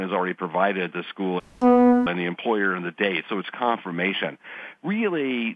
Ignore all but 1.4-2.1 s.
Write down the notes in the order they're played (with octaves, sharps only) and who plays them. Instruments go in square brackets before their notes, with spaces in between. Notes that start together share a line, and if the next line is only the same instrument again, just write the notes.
[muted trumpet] B3